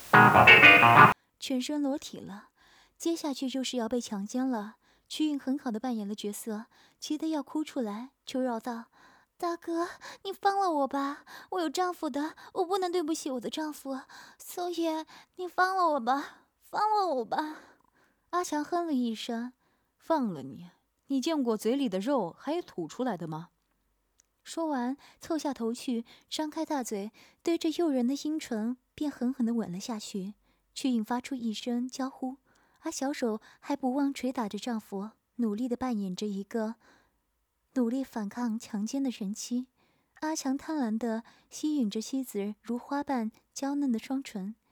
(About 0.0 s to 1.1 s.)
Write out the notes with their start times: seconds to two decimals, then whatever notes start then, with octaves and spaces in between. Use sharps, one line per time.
0.13 B2 D#3 G#3
0.35 F#2 A#2
0.47 F#4 A4 A#4 C5 C#5 F#5
0.63 D4 D#4 B4 F5
0.83 A#2
0.95 B2 D3 F3 G3 G#3